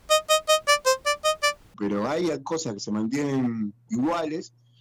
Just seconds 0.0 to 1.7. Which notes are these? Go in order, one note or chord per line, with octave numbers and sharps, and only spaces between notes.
D#5
D#5
D#5
D5
C5
D5
D#5
D5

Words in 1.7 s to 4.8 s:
Pero hay cosas que se mantienen iguales